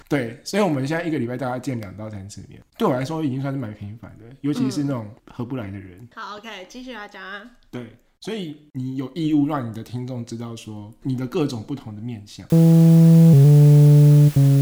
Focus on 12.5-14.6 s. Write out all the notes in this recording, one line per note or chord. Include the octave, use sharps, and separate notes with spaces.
E3
C#3
D3
C#3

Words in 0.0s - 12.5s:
对，所以我们现在一个礼拜大概见两到三次面，对我来说已经算是蛮频繁的，尤其是那种合不来的人。嗯、好，OK，继续来讲啊。对。所以你有义务让你的听众知道说你的各种不同的面相。